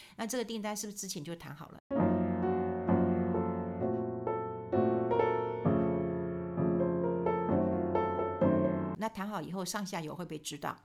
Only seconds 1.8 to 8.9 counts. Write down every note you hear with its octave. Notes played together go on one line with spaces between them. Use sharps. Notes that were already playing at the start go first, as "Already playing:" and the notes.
C#4
F#2 F3 A#3 D#4
F#4
F#2 F3 A#3 F#4
A4
A#2 A3 C4 F#4
A4
A#2 A3 C4 F#4
A#4
A4
F2 C#3 A3
F2 C#3 A3
C5
A#4
A4
F#2 D#3 A3 C4 F#4
F4
A4
A4
F#2 D#3 A3 C4 C5
C5